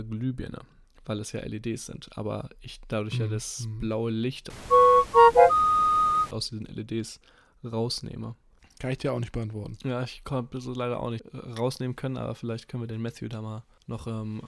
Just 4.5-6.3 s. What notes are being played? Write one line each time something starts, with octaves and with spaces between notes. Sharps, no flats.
B4 C#6
A#4 A#5 C#6
B4 C5 F5 G#5
D#6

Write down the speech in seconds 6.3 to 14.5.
aus diesen LEDs rausnehme. Kann ich dir auch nicht beantworten. Ja, ich konnte es leider auch nicht rausnehmen können, aber vielleicht können wir den Matthew da mal noch ähm,